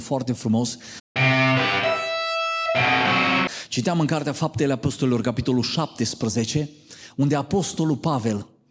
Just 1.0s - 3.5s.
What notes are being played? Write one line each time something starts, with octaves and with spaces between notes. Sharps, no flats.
C3
G4 B4
E5
F2 B2
F#3 C4